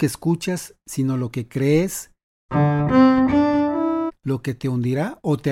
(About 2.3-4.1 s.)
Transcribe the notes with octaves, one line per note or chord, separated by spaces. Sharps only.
D3
C4
D4
E4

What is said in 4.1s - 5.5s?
lo que te hundirá o te